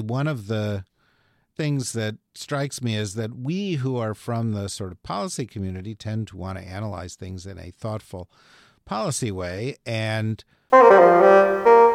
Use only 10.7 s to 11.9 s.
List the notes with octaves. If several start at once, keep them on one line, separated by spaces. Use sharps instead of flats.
C4
A#3
G3
F3
G3
A#3